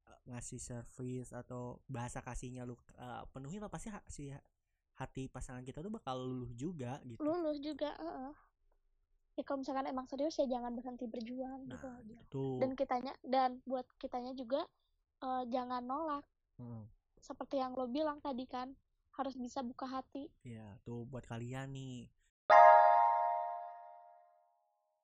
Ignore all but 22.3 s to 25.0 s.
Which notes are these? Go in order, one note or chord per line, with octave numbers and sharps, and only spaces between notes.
D#5 F5 G#5 A#5 C6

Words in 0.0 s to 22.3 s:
ngasih service atau bahasa kasihnya lu uh, penuhi lah pasti si hati pasangan kita tuh bakal luluh juga gitu. lulus juga heeh. ya kalau misalkan emang serius ya jangan berhenti berjuang gitu Nah, aja itu dan kitanya dan buat kitanya juga eh, jangan nolak Hmm, seperti yang lo bilang tadi kan harus bisa buka hati ya tuh buat kalian nih